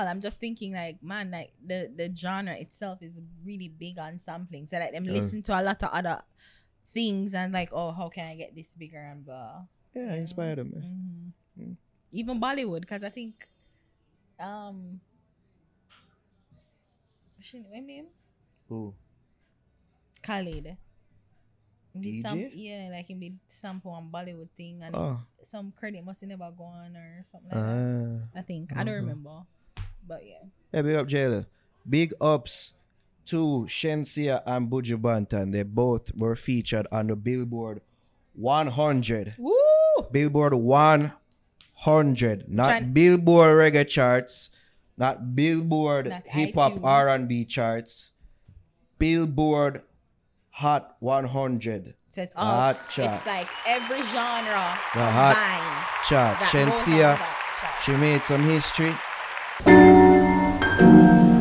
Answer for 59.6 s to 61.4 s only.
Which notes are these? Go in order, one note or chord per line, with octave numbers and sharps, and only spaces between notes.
F#2 D4 F#4 A#5 A6 C7
G6
D#3 F3 F#3 A#3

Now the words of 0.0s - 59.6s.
I'm just thinking, like, man, like the the genre itself is really big on sampling. So like them Yeah. listen to a lot of other things and like, oh, how can I get this bigger and blah. yeah, I inspired them. Man. hmm Mm. Even Bollywood, because I think, um, what's his name? Who? Khalid. DJ? Sam- yeah, like he did sample on Bollywood thing and Oh. some credit must have never gone or something like that. Uh, I think I don't remember, but yeah. yeah, big up Jayla. Big ups to Shenseea and Buju Banton. They both were featured on the Billboard 100. Woo! Billboard 100, not Billboard reggae charts, not Billboard hip hop. R&B charts. Billboard Hot 100 So it's all Hot chart. it's like every genre The hot chart. Shenseea, she made some history.